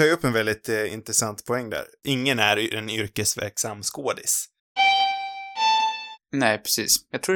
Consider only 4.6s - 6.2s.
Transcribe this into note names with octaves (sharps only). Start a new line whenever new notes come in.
G5
A5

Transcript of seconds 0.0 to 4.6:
ju upp en väldigt eh, intressant poäng där. Ingen är en yrkesverksam skådis.